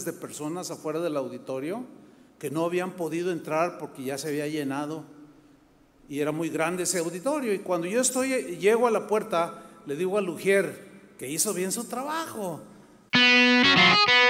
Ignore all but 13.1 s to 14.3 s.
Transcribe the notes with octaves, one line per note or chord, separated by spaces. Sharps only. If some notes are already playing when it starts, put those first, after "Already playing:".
B3
C#4 F#4
F#3 F4
G#4
B3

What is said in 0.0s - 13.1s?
de personas afuera del auditorio que no habían podido entrar porque ya se había llenado y era muy grande ese auditorio. Y cuando yo estoy, llego a la puerta, le digo a Lugier, que hizo bien su trabajo.